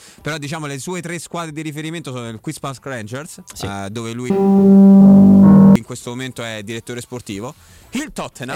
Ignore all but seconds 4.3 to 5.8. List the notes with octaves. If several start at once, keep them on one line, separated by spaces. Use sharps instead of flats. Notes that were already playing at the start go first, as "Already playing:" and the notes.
Already playing: G3
G3
G1
D#3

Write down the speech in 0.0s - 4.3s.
Però diciamo le sue tre squadre di riferimento sono il Quizpass Rangers, eh, dove lui